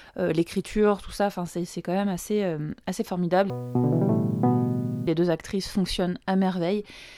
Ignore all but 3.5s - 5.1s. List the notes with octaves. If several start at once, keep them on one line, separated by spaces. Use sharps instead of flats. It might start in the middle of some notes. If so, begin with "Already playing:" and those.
Already playing: B2 B3
B2
D3
E3
G3
A2 A3
B2 B3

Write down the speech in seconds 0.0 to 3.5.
l'écriture, tout ça. C'est quand même assez, assez formidable.